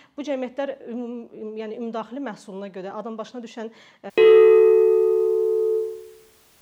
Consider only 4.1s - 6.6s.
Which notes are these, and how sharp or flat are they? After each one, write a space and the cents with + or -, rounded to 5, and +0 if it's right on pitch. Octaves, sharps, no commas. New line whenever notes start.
F#4 +0 A4 +0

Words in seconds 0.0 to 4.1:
bu cəmiyyətlər üm, yəni ümumdaxili məhsuluna görə, adam başına düşən